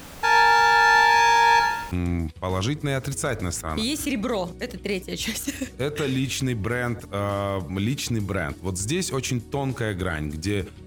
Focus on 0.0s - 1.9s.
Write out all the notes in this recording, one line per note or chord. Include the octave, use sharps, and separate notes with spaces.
A#4 G#5 A5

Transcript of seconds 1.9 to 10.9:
положительная и отрицательная сторона. Есть ребро, это третья часть. Это личный бренд, э, личный бренд. Вот здесь очень тонкая грань, где